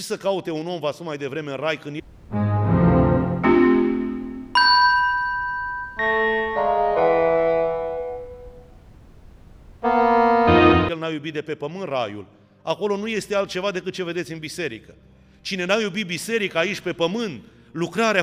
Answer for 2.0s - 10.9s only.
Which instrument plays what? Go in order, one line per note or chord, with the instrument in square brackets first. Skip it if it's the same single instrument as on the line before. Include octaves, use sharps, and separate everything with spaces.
[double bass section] G1 G#2 G#3
G1 D2 C3 E3 F3 C4
[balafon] A3 C4 D4 F4 G4
[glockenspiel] B5 G6
[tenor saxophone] A3 [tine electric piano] A#6
[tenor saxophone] G#3 [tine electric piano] D5 F5 A#5
[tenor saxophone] E3 [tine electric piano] B4 F#5
[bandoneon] A#3 B3
[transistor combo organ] F2 D#4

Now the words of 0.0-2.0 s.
să caute un om, va mai devreme, în rai, când